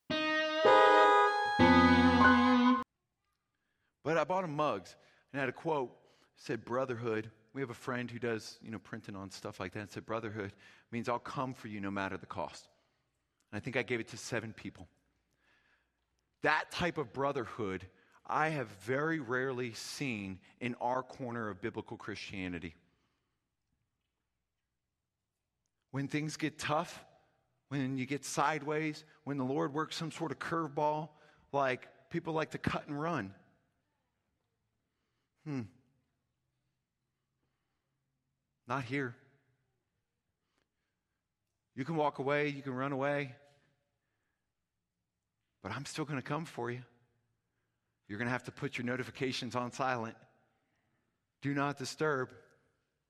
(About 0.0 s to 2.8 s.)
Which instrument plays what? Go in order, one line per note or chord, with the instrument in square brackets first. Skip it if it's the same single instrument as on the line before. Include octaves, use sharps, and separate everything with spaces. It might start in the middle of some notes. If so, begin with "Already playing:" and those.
[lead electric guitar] D#4
[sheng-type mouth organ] G#4 B4 [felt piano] A4 C5
[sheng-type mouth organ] G#5
[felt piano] F2 [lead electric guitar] B3
[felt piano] C6 F#6